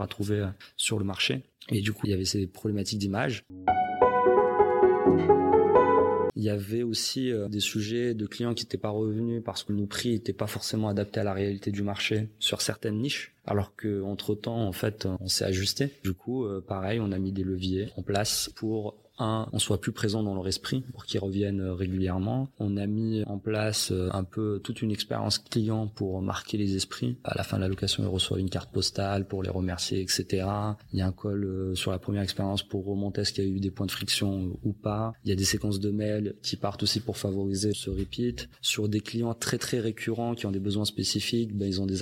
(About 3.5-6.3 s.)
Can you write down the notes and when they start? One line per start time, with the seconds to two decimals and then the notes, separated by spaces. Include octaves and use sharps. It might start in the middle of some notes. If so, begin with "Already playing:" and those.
Already playing: F#2
3.68 F#5
4.02 B4
4.26 F#4
4.37 G#4
4.59 G#4
4.82 F#4
5.06 F#2 F#4
5.09 E3
5.29 G#4
5.53 A4
5.75 B4
5.98 B4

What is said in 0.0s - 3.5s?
à trouver sur le marché. Et du coup, il y avait ces problématiques d'image.